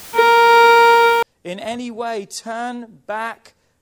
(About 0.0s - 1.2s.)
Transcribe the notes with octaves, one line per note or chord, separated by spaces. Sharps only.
A#4